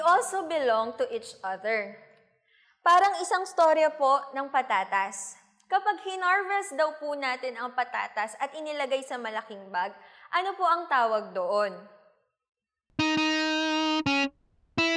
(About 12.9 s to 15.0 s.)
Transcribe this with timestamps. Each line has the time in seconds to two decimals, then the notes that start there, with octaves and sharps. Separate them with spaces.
12.99 D#4
13.17 D#4
14.06 C#4
14.78 E4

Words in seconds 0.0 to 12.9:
also belong to each other. Parang isang storya po ng patatas. Kapag hinarvest daw po natin ang patatas at inilagay sa malaking bag, ano po ang tawag doon?